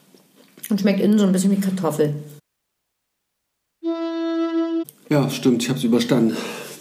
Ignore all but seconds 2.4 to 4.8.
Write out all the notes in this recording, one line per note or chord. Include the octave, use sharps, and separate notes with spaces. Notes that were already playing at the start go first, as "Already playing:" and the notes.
E4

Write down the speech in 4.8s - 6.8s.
Ja, stimmt, ich habe es überstanden.